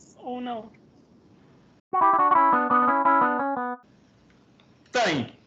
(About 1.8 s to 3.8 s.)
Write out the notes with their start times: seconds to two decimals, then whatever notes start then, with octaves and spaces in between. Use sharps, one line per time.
1.93 F#4
2.01 E4 G4
2.13 E4
2.18 D4 F#4
2.31 F#4
2.35 C#4 E4
2.52 B3 D4
2.70 B3 D4
2.82 D4
2.88 C#4 E4
3.05 C#4 E4
3.21 B3 D4
3.39 C#4
3.57 B3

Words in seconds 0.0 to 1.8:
Ou não?